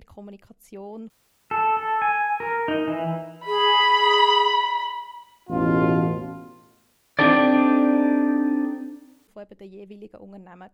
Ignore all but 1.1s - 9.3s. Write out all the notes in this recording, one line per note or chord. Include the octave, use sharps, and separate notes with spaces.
A4
A4
G#5
A#4
D#4
E3
G#4 B5
A1 E2 B2 F4
C4 D4 D#4 G4 A4 D5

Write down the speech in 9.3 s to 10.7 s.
von eben den jeweiligen Unternehmen